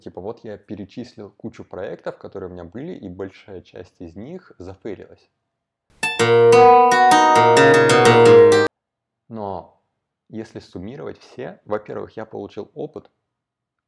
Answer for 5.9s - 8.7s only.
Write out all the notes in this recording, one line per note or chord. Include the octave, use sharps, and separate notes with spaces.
A5
A#2
B3
F#4
D#4
A#2
C#3
C#3
B2
A#2
G#2
G4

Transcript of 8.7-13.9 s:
Но если суммировать все, во-первых, я получил опыт,